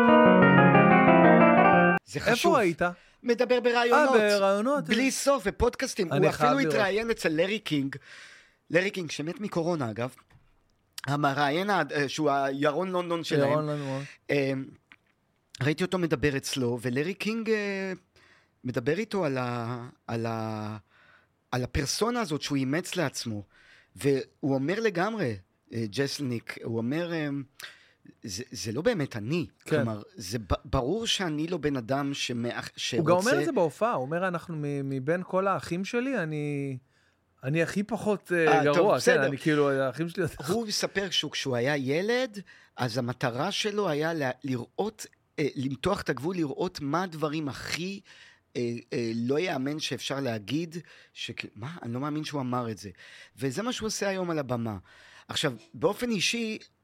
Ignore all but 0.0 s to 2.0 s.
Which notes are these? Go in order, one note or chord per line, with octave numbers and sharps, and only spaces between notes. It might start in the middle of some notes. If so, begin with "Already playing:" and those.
Already playing: A#3 B4
D#4
F#3
C#3 A#4
F3 G#4
G#3 G4
C4 F#4
F3 E4
A#3 D#4
D4 E4
F3 F#4
G4
F3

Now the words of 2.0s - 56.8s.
זה חשוב. איפה ראית? מדבר בראיונות. אה, בראיונות. בלי סוף, ופודקאסטים. הוא אפילו התראיין אצל לארי קינג. לארי קינג, שמת מקורונה אגב, המראיין אה, שהוא הירון לונדון שלהם. ירון לונדון. אה, ראיתי אותו מדבר אצלו, ולארי קינג אה, מדבר איתו על, ה, על, ה, על הפרסונה הזאת שהוא אימץ לעצמו. והוא אומר לגמרי, ג'סלניק, הוא אומר, זה, זה לא באמת אני. כן. כלומר, זה ברור שאני לא בן אדם שמח, שרוצה... הוא גם אומר את זה בהופעה, הוא אומר, אנחנו מבין כל האחים שלי, אני... אני הכי פחות uh, גרוע, טוב, כן. אני כאילו, האחים שלי... הוא מספר שכשהוא היה ילד, אז המטרה שלו היה לראות, uh, למתוח את הגבול, לראות מה הדברים הכי... לא יאמן שאפשר להגיד, שכ... מה? אני לא מאמין שהוא אמר את זה. וזה מה שהוא עושה היום על הבמה. עכשיו, באופן אישי,